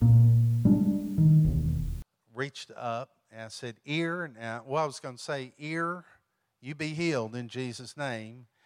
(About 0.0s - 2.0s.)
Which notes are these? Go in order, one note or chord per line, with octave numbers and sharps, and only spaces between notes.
A#2
G3 G#3 D4
D#3
E1 D#2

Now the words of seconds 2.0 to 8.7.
reached up and I said, Ear, and I, well, I was going to say, Ear, you be healed in Jesus' name.